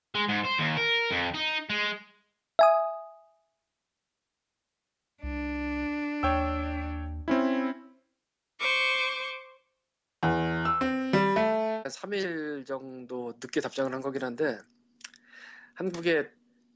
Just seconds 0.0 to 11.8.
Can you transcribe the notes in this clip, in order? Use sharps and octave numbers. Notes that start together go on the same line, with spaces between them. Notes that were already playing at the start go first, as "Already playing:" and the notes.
G#3
G#2
C5
D#2
A#4
F2
D#4
G#3
E5 G#5 D#6
C2 D4
D#2 C#5 G5 E6
C4 C#4 E4
C5 C#6 D6
E2
E6
C4
G3
A3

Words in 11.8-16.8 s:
한 3일 정도 늦게 답장을 한 거긴 한데 한국에